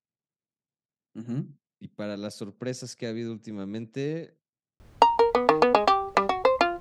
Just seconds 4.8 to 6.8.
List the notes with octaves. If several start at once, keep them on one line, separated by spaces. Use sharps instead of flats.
A#5
A#4
B3
D#3
B3
G#3
G4
G3
F#4
C5
F4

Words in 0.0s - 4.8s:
Ujú. Y para las sorpresas que ha habido últimamente,